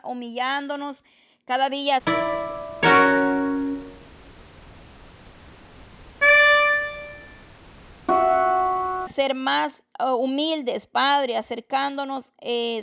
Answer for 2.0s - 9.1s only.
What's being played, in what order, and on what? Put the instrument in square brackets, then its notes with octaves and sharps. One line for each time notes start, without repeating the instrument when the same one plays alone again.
[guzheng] E4 D5
C#4 F#4 A#4 C#5
[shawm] D5
[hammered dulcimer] F#4 E5